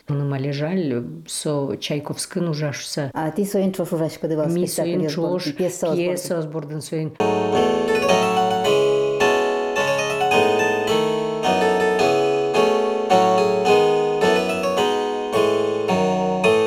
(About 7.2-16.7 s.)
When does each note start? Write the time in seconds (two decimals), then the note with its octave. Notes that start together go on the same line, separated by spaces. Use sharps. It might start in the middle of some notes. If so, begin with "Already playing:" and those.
Already playing: G#2 F#3 A3 D#4 G#5
7.53 E2 B2 A3
7.88 A4
7.95 B4
8.02 C#5
8.09 A2 F#3 C#4 E4 D#5
8.22 E5
8.37 F#5
8.51 F#5
8.64 C#3 E3 G#3 B5
9.20 B2 G#3 C#4 E4 A5
9.76 C#3 G#3 C#4 A5
9.88 C#5
9.99 D#5
10.10 E5
10.21 F#5
10.31 A2 G#3 B3 D#4 G#5
10.59 A5
10.87 D#3 A3 E4 B5
11.43 F#2 E3 B3 D#4
11.61 A4
11.80 A4
11.99 C#3 E3 B3 E4 G#4
12.54 B2 A3 C#4 G#4
13.10 A2 F#3 C#4 E4 F#4
13.38 G#4
13.65 D#3 G#3 B3 G#4
14.21 F#2 E3 B3 E4 A4
14.36 B4
14.49 E5
14.63 C#5
14.77 B2 G#3 D#4 B5
15.33 A2 E3 G#3 C#6
15.88 F#2 D#3 F#3
16.44 A2 E3 A3 D#6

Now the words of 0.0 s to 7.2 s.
Мыма жаль, со Чайковскын ужашса. А ты соин чош ужашка дывал Ми спектакль. соин озборды, чош, Пьеса озборды. пьеса озбордын соин.